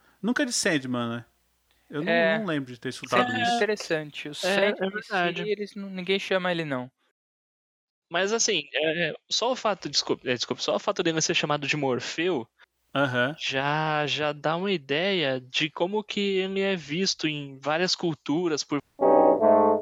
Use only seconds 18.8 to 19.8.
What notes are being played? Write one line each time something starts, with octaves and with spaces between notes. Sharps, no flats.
B1 G2 C#4 D#4 G4
G#2 A3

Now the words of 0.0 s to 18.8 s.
nunca de Sandman, né? Eu não, É. não lembro de ter escutado isso. interessante. O É, Sandman é si, eles ninguém chama ele, não. Mas assim, é, é, só o fato, desculpa, é, desculpa, só o fato dele ser chamado de Morfeu Aham. já já dá uma ideia de como que ele é visto em várias culturas por